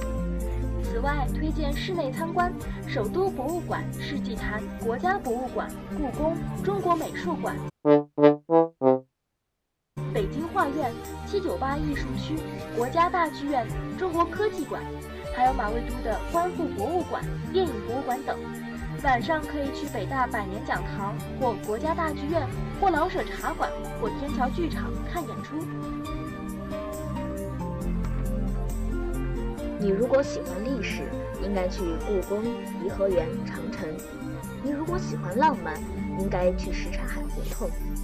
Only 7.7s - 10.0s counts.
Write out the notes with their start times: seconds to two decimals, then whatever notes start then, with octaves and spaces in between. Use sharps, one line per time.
7.86 D3
8.19 D3
8.51 E3
8.83 C3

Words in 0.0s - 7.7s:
此外，推荐室内参观首都博物馆、世纪坛、国家博物馆、故宫、中国美术馆、